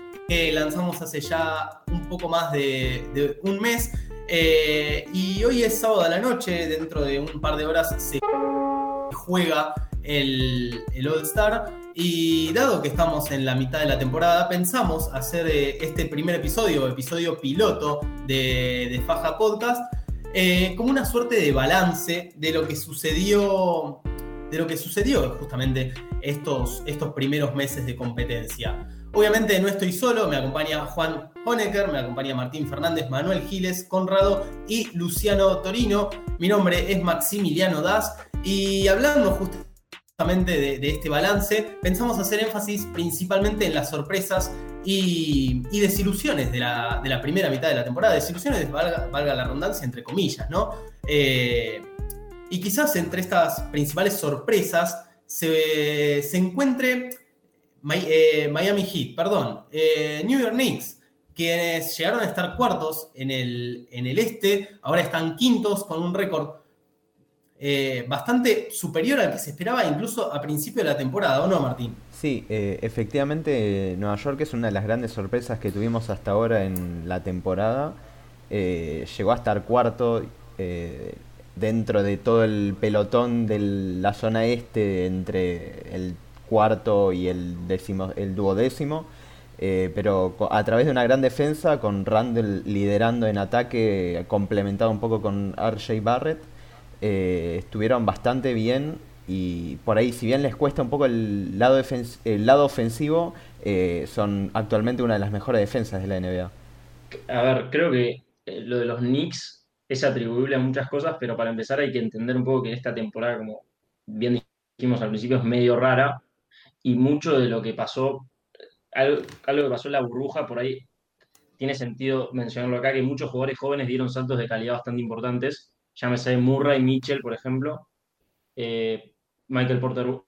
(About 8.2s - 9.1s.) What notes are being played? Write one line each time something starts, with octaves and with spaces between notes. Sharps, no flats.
G#4
A4
C#4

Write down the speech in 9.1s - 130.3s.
juega el, el All Star. Y dado que estamos en la mitad de la temporada, pensamos hacer eh, este primer episodio, episodio piloto de, Faja Podcast, eh, como una suerte de balance de lo que sucedió, de lo que sucedió justamente estos, estos primeros meses de competencia. Obviamente no estoy solo, me acompaña Juan Honecker, me acompaña Martín Fernández, Manuel Giles, Conrado y Luciano Torino. Mi nombre es Maximiliano Das y hablando justamente de, este balance, pensamos hacer énfasis principalmente en las sorpresas y, desilusiones de la, primera mitad de la temporada. Desilusiones, valga, la redundancia, entre comillas, ¿no? Eh, y quizás entre estas principales sorpresas se, encuentre eh, Miami Heat, perdón, eh, New York Knicks, quienes llegaron a estar cuartos en el, en el este, ahora están quintos con un récord eh, bastante superior al que se esperaba incluso a principio de la temporada, ¿o no, Martín? Sí, eh, efectivamente Nueva York es una de las grandes sorpresas que tuvimos hasta ahora en la temporada. Eh, llegó a estar cuarto dentro de todo el pelotón de la zona este entre el cuarto y el, décimo, el duodécimo. pero a través de una gran defensa, con Randall liderando en ataque, complementado un poco con RJ Barrett, eh, estuvieron bastante bien y por ahí, si bien les cuesta un poco el lado, el lado ofensivo, eh, son actualmente una de las mejores defensas de la NBA. A ver, creo que eh, lo de los Knicks es atribuible a muchas cosas, pero para empezar hay que entender un poco que esta temporada, como bien dijimos al principio, es medio rara y mucho de lo que pasó, algo, algo que pasó en la burbuja, por ahí tiene sentido mencionarlo acá, que muchos jugadores jóvenes dieron saltos de calidad bastante importantes llámese Murray, Mitchell, por ejemplo, eh, Michael, Porter,